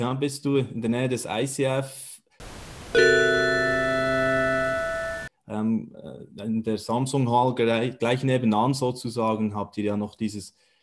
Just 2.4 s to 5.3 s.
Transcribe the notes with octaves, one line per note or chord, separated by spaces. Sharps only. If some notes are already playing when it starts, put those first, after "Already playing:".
C3 F#4 A4 A#4 E5 F#6 A6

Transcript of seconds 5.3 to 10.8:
ähm, äh, in der Samsung Hall gleich, gleich nebenan sozusagen, habt ihr ja noch dieses